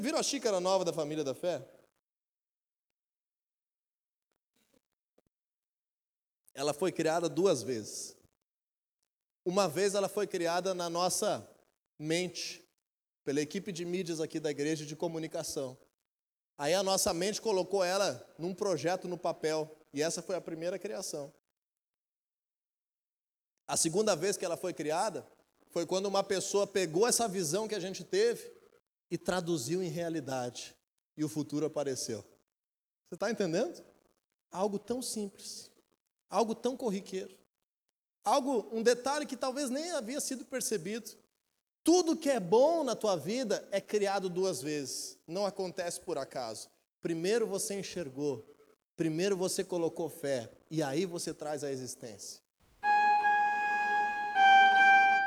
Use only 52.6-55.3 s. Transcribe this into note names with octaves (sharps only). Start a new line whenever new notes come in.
G#5
G#5
G5
G5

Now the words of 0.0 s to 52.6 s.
viram a xícara nova da família da fé? Ela foi criada duas vezes. Uma vez ela foi criada na nossa mente, pela equipe de mídias aqui da igreja de comunicação. Aí a nossa mente colocou ela num projeto no papel, e essa foi a primeira criação. A segunda vez que ela foi criada foi quando uma pessoa pegou essa visão que a gente teve e traduziu em realidade, e o futuro apareceu. Você está entendendo? Algo tão simples, algo tão corriqueiro, algo, um detalhe que talvez nem havia sido percebido. Tudo que é bom na tua vida é criado duas vezes, não acontece por acaso. Primeiro você enxergou, primeiro você colocou fé, e aí você traz a existência.